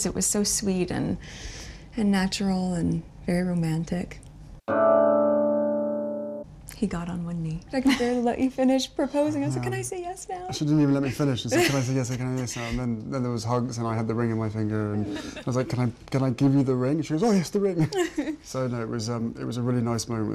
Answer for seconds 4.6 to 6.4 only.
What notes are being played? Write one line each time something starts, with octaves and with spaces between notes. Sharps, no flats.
A2 C#3 D4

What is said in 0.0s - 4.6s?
It was so sweet and and natural and very romantic.